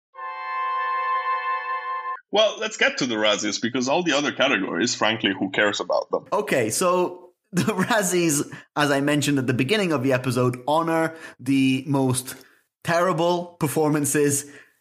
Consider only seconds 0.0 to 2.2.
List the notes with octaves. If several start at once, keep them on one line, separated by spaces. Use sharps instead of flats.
F#4 B4 C5 A5 C6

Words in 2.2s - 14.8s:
Well, let's get to the Razzies because all the other categories, frankly, who cares about them? Okay, so the Razzies, as I mentioned at the beginning of the episode, honor the most terrible performances